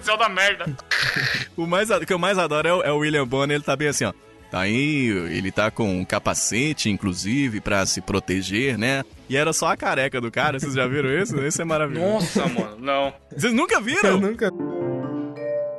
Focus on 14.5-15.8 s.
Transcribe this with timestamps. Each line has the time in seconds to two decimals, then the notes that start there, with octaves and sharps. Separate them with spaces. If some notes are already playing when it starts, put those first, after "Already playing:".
Already playing: F3 G3
14.59 D3
14.70 F4 C5 F5
14.81 C3
15.03 D3 D4
15.36 A#4 D5